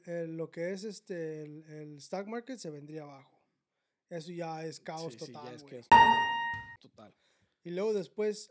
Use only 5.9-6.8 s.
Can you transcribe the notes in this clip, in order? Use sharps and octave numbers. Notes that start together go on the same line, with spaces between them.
A#5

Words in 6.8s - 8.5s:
total. Y luego después,